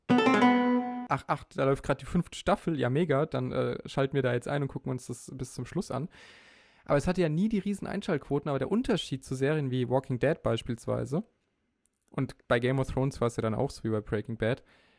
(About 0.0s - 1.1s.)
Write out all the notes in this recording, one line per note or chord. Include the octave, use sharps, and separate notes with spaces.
B3
A4
C4
G#3
B3